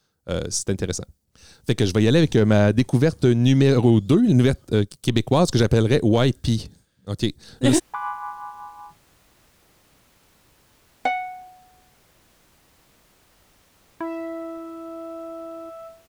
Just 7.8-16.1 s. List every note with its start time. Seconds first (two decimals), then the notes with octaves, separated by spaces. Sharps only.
7.94 G#5 B5 C6 D6 F#6
11.05 F#5
14.01 E4 E5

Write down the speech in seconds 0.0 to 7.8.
euh, c'est intéressant. Fait que je vais y aller avec euh, ma découverte numéro 2, une découverte euh, québécoise que j'appellerais YP. OK.